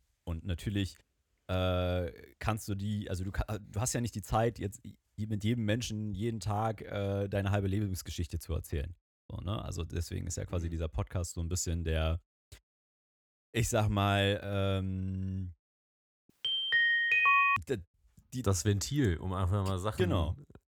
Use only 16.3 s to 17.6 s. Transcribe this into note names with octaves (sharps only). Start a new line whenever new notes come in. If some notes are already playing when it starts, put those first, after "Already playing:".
G7
A#6
D#7
C#6